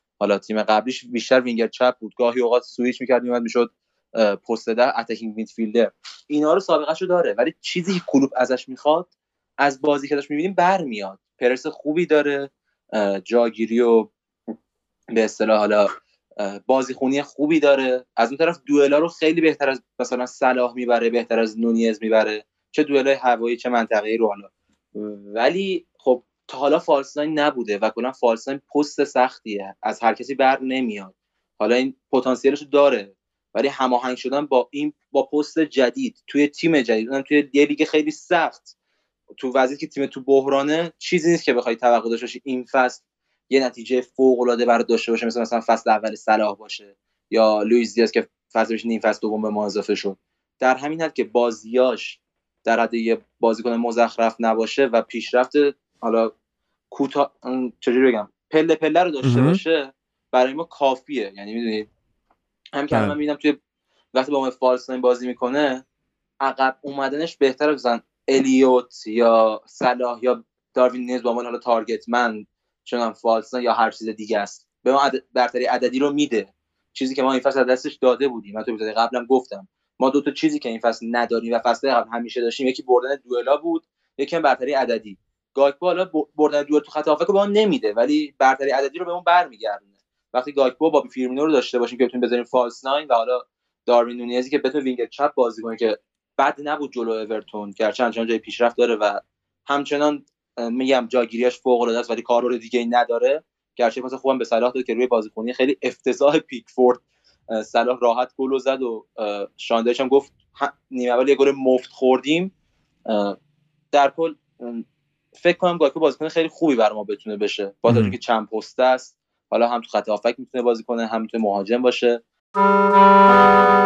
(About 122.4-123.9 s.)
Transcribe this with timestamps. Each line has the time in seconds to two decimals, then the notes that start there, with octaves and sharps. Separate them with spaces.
122.55 G3 G#4
122.92 G3
123.28 B3
123.65 G3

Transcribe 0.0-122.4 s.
حالا تیم قبلیش بیشتر وینگر چپ بود. گاهی اوقات سویچ می‌کرد میومد می‌شد پست ده attacking midfielder اینا رو سابقه داره. ولی چیزی کلوپ ازش می‌خواد از بازی که داشت می‌بینیم برمیاد. پرس خوبی داره. جاگیری و به اصطلاح حالا بازی خونی خوبی داره. از اون طرف دوئلا رو خیلی بهتر از مثلا صلاح می‌بره بهتر از نونیز می‌بره. چه دوئلای هوایی چه منطقه‌ای رو حالا. ولی خب تا حالا false nine نبوده و کلا false nine پست سختیه. از هر کسی بر نمیاد. حالا این پتانسیلش داره. ولی هماهنگ شدن با این با پست جدید توی تیم جدید اونم توی یه لیگ خیلی سخت. تو وضعیتی که تیم تو بحرانه چیزی نیست که بخوای توقع داشته باشی این فصل یه نتیجه فوق العاده برات داشته باشه مثل مثلا فصل اول صلاح باشه یا لوئیس دیاز که فصلش نیم فصل دوم به ما اضافه شد. در همین حد که بازیاش در حد یه بازیکن مزخرف نباشه و پیشرفت حالا کوتا چجوری بگم؟ پله پله رو داشته باشه برای ما کافیه. یعنی می‌دونید هم که من می‌بینم توی وقتی با فالسلاین بازی می‌کنه عقب اومدنش بهتر از الیوت یا صلاح یا داروین نیز با عنوان حالا تارگت من چون فالسلاین یا هر چیز دیگه است. به ما عدد برتری عددی رو میده. چیزی که ما این فصل دستش داده بودیم. من تو اپیزود قبلم گفتم. ما دو تا چیزی که این فصل نداریم و فصل قبل همیشه داشتیم. یکی بردن دوئلا بود یکی هم برتری عددی. گاکپو حالا بردن دوئل تو خط هافبک به ما نمیده ولی برتری عددی رو به اون برمیگردونه. وقتی گاکپو با فیرمینو رو داشته باشیم که بتونیم بذاریم false nine و حالا داروین نونیزی که بتونه وینگر چپ بازی کنه که بد نبود جلو اورتون گرچه همچنان جای پیشرفت داره و همچنان میگم جاگیریش فوق العاده است ولی کارو دیگه ای نداره. گرچه مثلا خوبم به صلاح داد که روی بازیکنی خیلی افتضاح پیکفورد صلاح راحت گل زد و شاندش هم گفت نیمه اول یه گل مفت خوردیم. در کل فکر کنم گاکو بازیکن خیلی خوبی بر ما بتونه بشه. با توجه که چند پست است. حالا هم تو خط هافک می‌تونه بازی کنه هم می‌تونه مهاجم باشه